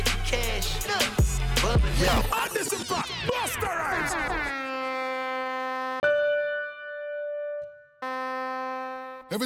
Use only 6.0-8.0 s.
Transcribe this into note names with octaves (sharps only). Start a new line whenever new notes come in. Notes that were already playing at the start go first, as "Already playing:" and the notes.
D5 F#6